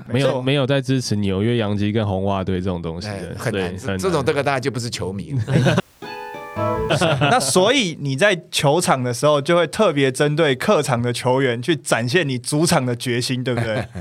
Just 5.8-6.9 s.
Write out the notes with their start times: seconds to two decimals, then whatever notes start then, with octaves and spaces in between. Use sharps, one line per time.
6.02 G#4 B4 A5
6.34 D5
6.56 G#2 A3 E4 B4 D#5 C#6
6.73 D#1 A#1 D#2 A4 B5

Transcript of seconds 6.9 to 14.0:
那所以你在球场的时候，就会特别针对客场的球员去展现你主场的决心，对不对？